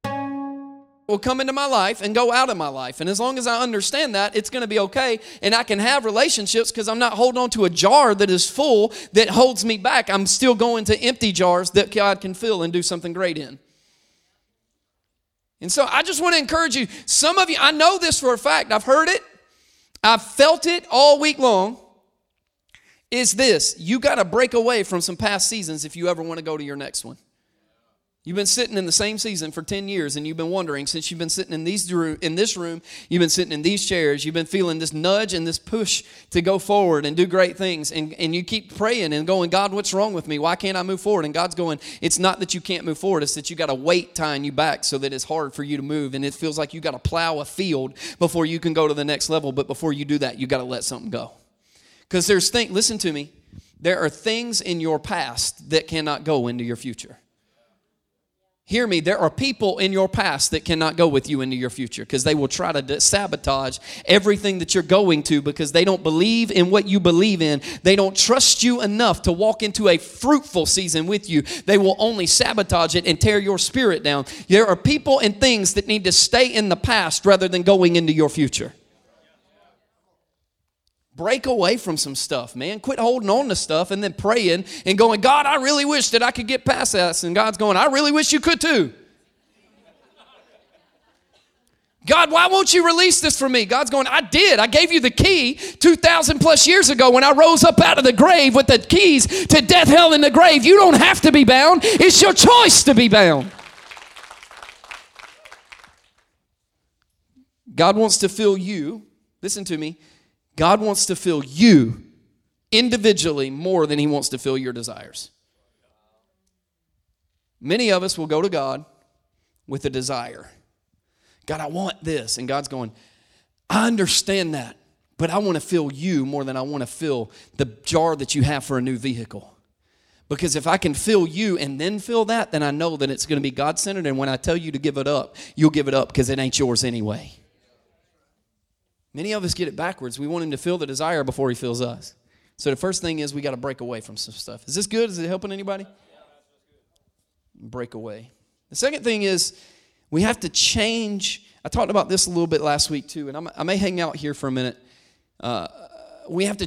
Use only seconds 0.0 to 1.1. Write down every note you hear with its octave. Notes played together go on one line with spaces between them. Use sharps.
C#4